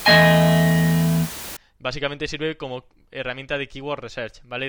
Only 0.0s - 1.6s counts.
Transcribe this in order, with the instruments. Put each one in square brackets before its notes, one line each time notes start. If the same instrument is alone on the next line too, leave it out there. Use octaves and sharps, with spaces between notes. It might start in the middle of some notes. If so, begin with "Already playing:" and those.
[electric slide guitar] E2 A3 A#3 D#5 G#5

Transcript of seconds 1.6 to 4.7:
Básicamente sirve como herramienta de Keyword Research, ¿vale?